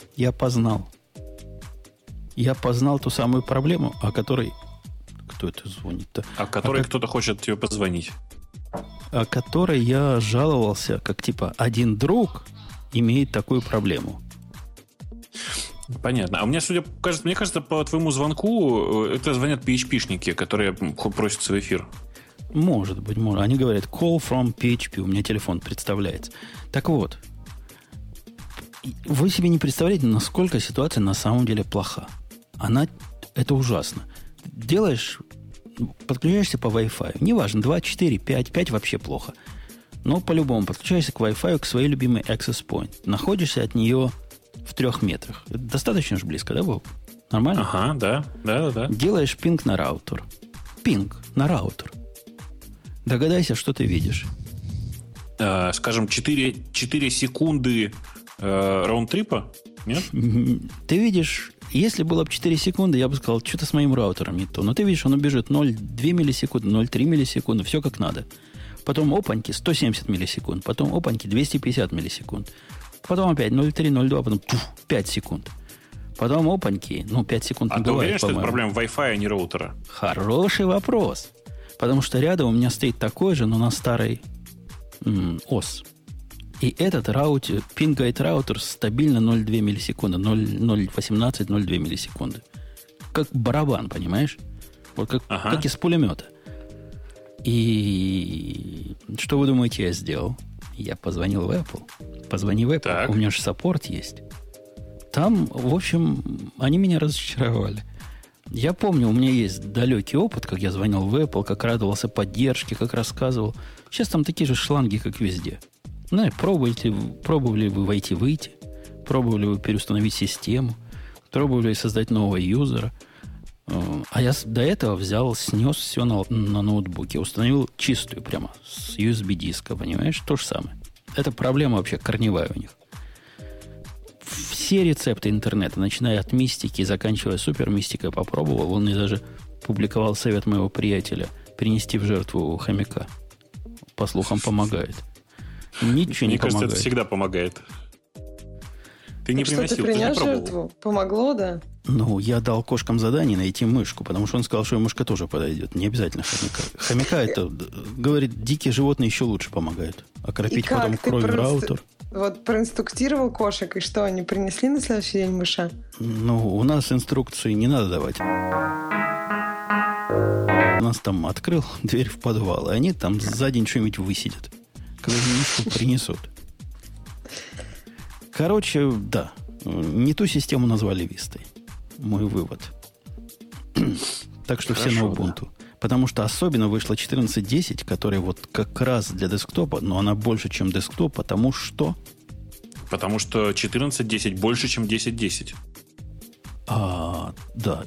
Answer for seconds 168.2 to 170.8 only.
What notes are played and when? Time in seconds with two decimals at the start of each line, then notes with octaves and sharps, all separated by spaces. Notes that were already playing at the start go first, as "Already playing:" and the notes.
Already playing: F#2 D#4
168.52 D#3
168.91 G#3 E4
169.30 G#3
169.70 G#3
170.10 G#1
170.48 F#2 D#4
170.60 E4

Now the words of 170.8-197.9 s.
У нас там открыл дверь в подвал, и они там за день что-нибудь высидят. Когда мышку принесут. Короче, да. Не ту систему назвали Вистой. Мой вывод. так что Хорошо, все на Ubuntu. Да. Потому что особенно вышла 14.10, которая вот как раз для десктопа, но она больше, чем десктоп, потому что Потому что 14.10 больше, чем 10.10. А, да.